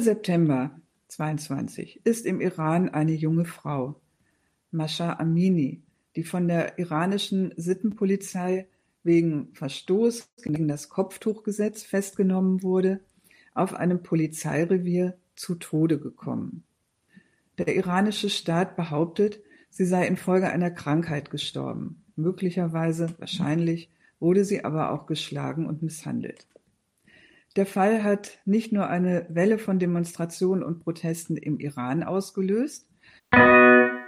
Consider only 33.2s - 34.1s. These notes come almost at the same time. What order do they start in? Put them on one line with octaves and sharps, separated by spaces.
B3 D#5 F#4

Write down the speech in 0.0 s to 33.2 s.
September 22 ist im Iran eine junge Frau, Masha Amini, die von der iranischen Sittenpolizei wegen Verstoß gegen das Kopftuchgesetz festgenommen wurde, auf einem Polizeirevier zu Tode gekommen. Der iranische Staat behauptet, sie sei infolge einer Krankheit gestorben. Möglicherweise, wahrscheinlich, wurde sie aber auch geschlagen und misshandelt. Der Fall hat nicht nur eine Welle von Demonstrationen und Protesten im Iran ausgelöst,